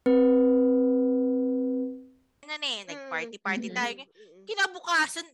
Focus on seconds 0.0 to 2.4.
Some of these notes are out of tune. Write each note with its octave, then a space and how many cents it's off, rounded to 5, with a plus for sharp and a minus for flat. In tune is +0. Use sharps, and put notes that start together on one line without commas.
C4 +0 B4 -10